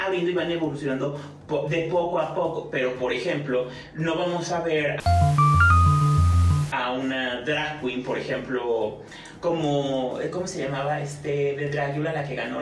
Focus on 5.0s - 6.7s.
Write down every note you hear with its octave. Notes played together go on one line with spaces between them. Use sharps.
F2 F5
D3
D3 D6
F2
F6
F2 D#6
D3
D3
F2
F2
D3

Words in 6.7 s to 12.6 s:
a una drag queen por ejemplo como cómo se llamaba este de Dragula la que ganó